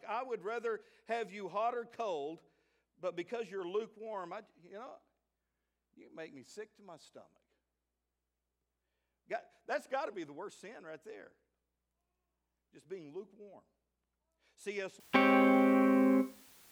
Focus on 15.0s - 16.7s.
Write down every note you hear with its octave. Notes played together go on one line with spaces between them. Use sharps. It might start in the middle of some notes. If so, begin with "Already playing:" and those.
G#3 C4 G4 C#5